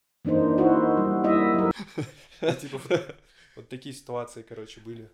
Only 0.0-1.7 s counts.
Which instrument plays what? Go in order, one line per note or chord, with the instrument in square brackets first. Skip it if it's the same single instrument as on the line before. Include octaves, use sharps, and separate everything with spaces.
[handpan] E3 A#3 D4 D#4 C5
D#4 E4 F#4 C5
G3
A#3 E4 D#5 E5
F#3 A#4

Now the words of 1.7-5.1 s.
Типа вот, такие ситуации, короче, были.